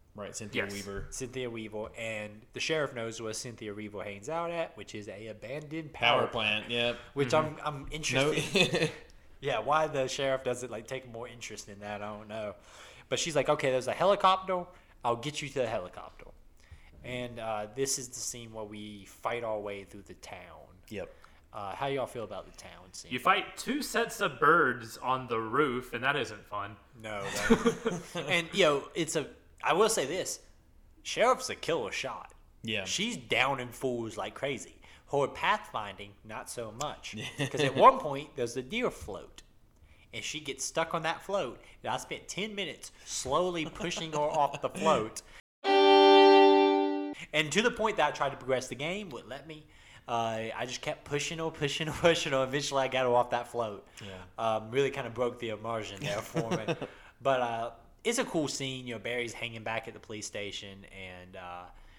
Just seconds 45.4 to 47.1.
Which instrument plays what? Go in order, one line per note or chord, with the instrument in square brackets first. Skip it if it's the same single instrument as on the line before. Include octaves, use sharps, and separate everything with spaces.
[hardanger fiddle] D4 G4